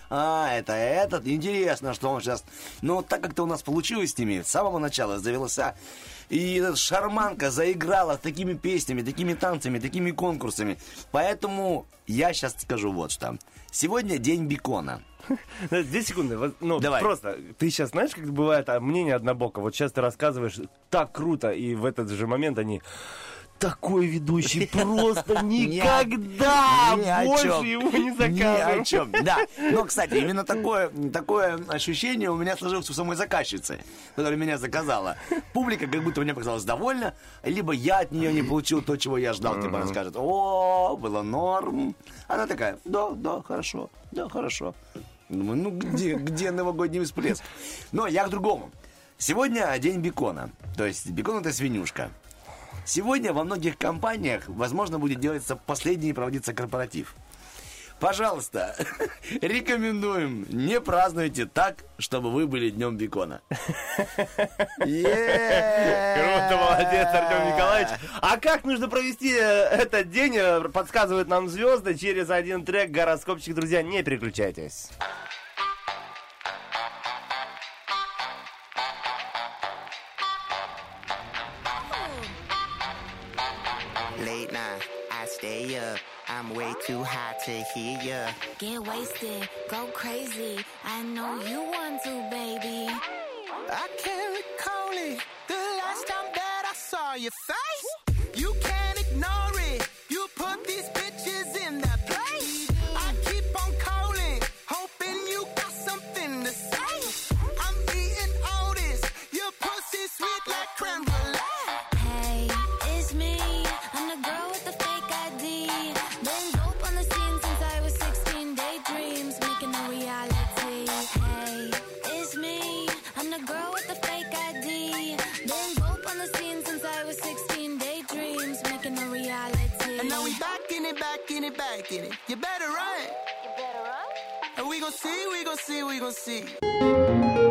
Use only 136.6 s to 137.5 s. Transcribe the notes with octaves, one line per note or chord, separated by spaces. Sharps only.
G#4
C4
F2
A#2
G#5
A#4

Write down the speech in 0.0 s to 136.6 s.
А, это этот. Интересно, что он сейчас... Ну, так как-то у нас получилось с ними с самого начала завелся. И эта шарманка заиграла такими песнями, такими танцами, такими конкурсами. Поэтому я сейчас скажу вот что. Сегодня день бекона. Две секунды. Ну, Давай. просто, ты сейчас знаешь, как бывает а, мнение однобоко. Вот сейчас ты рассказываешь так круто, и в этот же момент они... Такой ведущий просто никогда Ни больше его не Ни о чем. Да. Но, кстати, именно такое, такое ощущение у меня сложилось у самой заказчицы, которая меня заказала. Публика как будто мне показалась довольна, либо я от нее не получил то, чего я ждал. Типа она скажет, о, было норм. Она такая, да, да, хорошо, да, хорошо. Думаю, ну где, где новогодний всплеск? Но я к другому. Сегодня день бекона. То есть бекон это свинюшка. Сегодня во многих компаниях, возможно, будет делаться последний проводиться корпоратив. Пожалуйста, рекомендуем, не празднуйте так, чтобы вы были днем бекона. Круто, молодец, Артем Николаевич. А как нужно провести э, этот день, э, подсказывают нам звезды через один трек «Гороскопчик». Друзья, не переключайтесь. Stay up. I'm way too high to hear ya. Get wasted, go crazy. I know you want to, baby. I can't recall it. The last time that I saw your face, you can't gon' see, we gon' see, we gon' see.